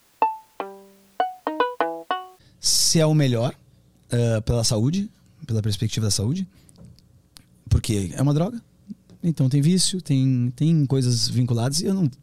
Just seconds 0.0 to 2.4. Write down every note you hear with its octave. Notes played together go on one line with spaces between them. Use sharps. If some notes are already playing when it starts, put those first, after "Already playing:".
A5
G3
F#5
D#4
B4
E3
F#4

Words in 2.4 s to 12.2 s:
se é o melhor ah, pela saúde, pela perspectiva da saúde. Porque é uma droga. Então tem vício, tem, tem coisas vinculadas e eu não